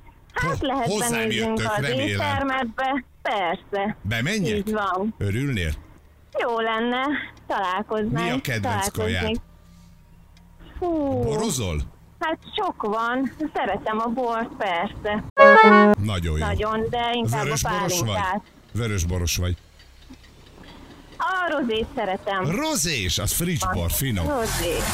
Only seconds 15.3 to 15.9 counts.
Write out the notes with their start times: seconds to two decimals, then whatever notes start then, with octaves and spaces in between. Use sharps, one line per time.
15.39 G#3 C#5
15.55 A4
15.63 G#3
15.71 F#4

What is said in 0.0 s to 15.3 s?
Hát Ho- lehet hozzám jöttök, az remélem. Persze. Bemenjek? Így van. Örülnél? Jó lenne találkoznánk. Mi a kedvenc kaját? Fú, Borozol? hát sok van. Szeretem a bort, persze.